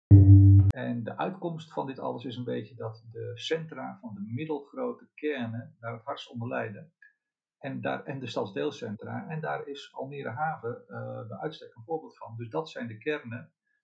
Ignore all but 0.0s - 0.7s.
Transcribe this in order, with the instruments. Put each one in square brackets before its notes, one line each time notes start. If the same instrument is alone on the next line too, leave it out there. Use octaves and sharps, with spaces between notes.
[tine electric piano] G2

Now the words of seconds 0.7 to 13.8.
En de uitkomst van dit alles is een beetje dat de centra van de middelgrote kernen daar het hardst onder lijden. En, daar, en de stadsdeelcentra. En daar is Almere Haven bij uitstek een voorbeeld van. Dus dat zijn de kernen